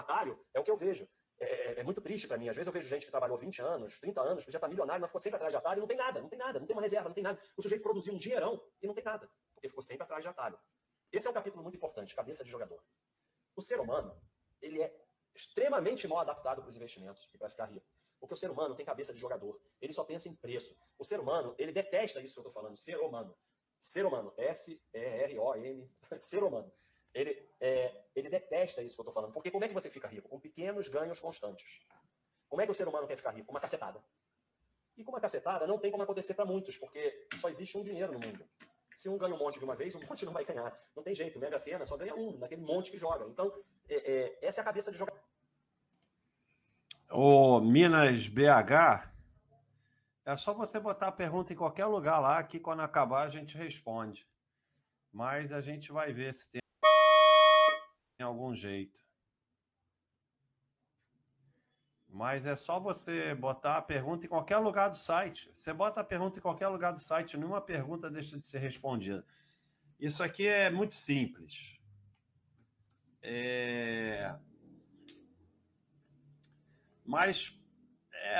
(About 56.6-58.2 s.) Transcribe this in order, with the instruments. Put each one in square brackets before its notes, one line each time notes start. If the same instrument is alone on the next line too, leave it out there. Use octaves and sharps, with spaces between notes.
[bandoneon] D#5 C#6